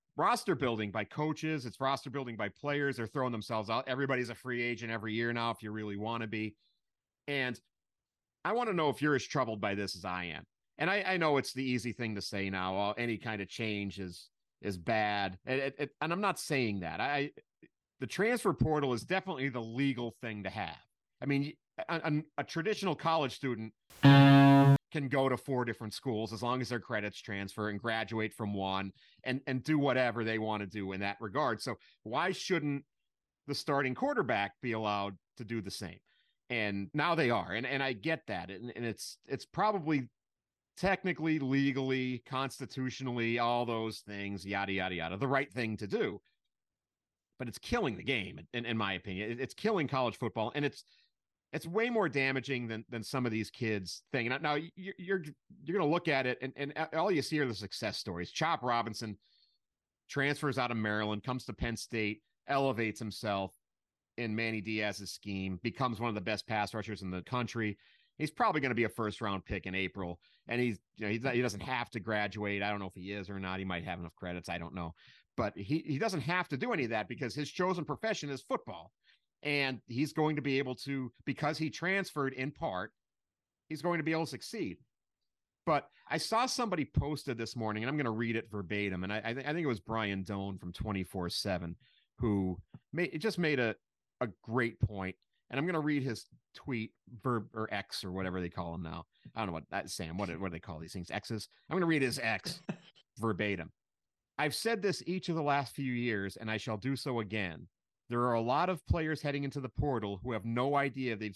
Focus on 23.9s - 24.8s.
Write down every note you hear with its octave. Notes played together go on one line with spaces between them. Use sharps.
C#3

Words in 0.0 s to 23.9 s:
roster building by coaches, it's roster building by players. They're throwing themselves out. Everybody's a free agent every year now if you really want to be. And I want to know if you're as troubled by this as I am. And I, I know it's the easy thing to say now. Any kind of change is is bad, it, and I'm not saying that. I the transfer portal is definitely the legal thing to have. I mean, a, a, traditional college student